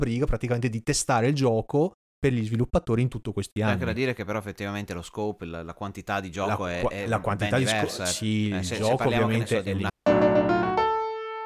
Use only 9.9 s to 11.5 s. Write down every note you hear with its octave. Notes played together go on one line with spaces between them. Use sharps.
B1 A2 F#3 D4
D4
D4
F4
F#4
A4